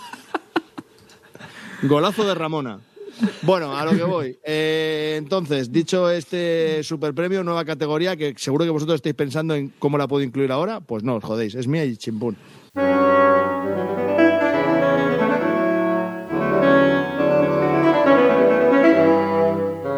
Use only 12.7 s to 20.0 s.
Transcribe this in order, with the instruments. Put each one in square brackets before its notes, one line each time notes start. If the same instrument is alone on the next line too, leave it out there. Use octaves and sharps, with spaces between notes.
[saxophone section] G2 F#3 C#4
G2 E3 G3
F#3
G3
B3
D4
E4
D4
E2 C#3 E3 E4
E4
C#4
C#4
B3
A3
D4
A2 F#3 E4
E2 D3 F#3 E4
A3
G3
C#4
E2 D3 F#3 D4
D4
C#4
D4
F#4
E4
E4
D4
F#2 E3 C#4
B3
A3
G3
A3
B3
C#4
E4
G2 E3
C#3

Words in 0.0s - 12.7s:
Golazo de Ramona. Bueno, a lo que voy. Eh, entonces, dicho este super premio, nueva categoría, que seguro que vosotros estáis pensando en cómo la puedo incluir ahora, pues no os jodéis, es mía y chimpún.